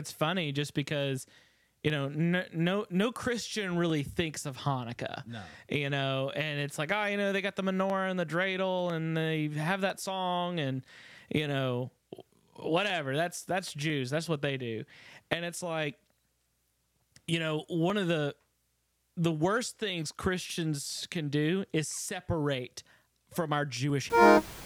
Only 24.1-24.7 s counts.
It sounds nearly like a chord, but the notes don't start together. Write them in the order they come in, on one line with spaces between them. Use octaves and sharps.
A#4 F4 G#3 D#4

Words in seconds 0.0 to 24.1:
it's funny just because you know no no, no Christian really thinks of Hanukkah. No. You know, and it's like oh you know they got the menorah and the dreidel and they have that song and you know whatever that's that's Jews that's what they do, and it's like you know one of the the worst things Christians can do is separate from our Jewish